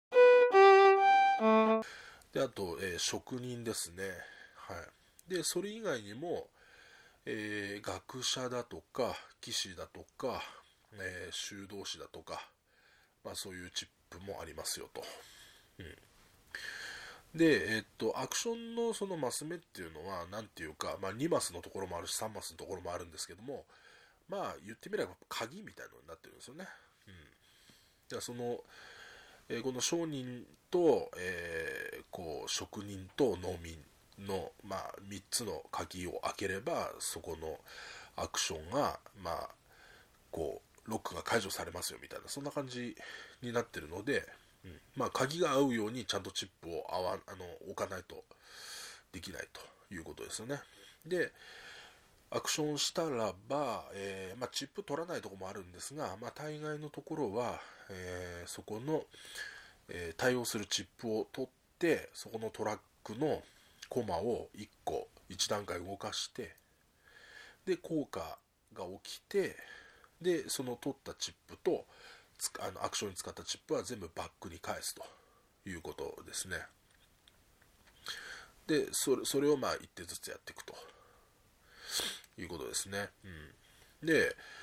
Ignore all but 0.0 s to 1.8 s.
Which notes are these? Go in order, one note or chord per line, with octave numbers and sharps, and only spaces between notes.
B4
G4
G5
A3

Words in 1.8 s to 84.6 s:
で、あと、え、職人ですね。はい。で、それ以外にも、え、学者だとか、騎士だとか、えー、修道士だとか、まあそういうチップもありますよと。うん。で、えっと、アクションのそのマス目っていうのは、なんていうか、まあ2マスのところもあるし、3マスのところもあるんですけども、まあ言ってみれば鍵みたいなのになってるんですよね。うん。じゃその、えー、この商人と、えー、こう職人と農民 の、まあ、3つの鍵を開ければそこの アクションが、まあ、こうロックが解除されますよみたいなそんな感じになってるので、うんまあ、鍵が合うようにちゃんとチップを合わあの置かないとできないということですよね。で、アクションしたらば、えー、まあ、チップ取らないとこもあるんですが、まあ、大概のところは、えー、そこの、えー、対応するチップを取ってそこのトラックの コマを1個1段階動かして で効果が起きてでその取ったチップとあのアクションに使ったチップは全部バックに返すと。いうことですね。でそれそれをまあ1手ずつやっていくと。いうことですね。うん、で、